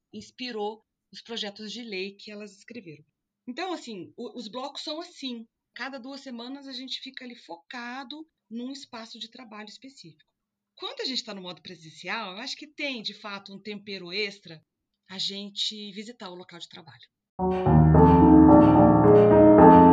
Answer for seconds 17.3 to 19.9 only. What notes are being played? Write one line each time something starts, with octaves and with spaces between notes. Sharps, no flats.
F#3
D#2
F2
D#3
A#1
A#1
G#3
D#4
F2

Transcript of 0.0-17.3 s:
inspirou os projetos de lei que elas escreveram. Então, assim, os blocos são assim. Cada duas semanas a gente fica ali focado num espaço de trabalho específico. Quando a gente está no modo presencial, eu acho que tem, de fato, um tempero extra a gente visitar o local de trabalho.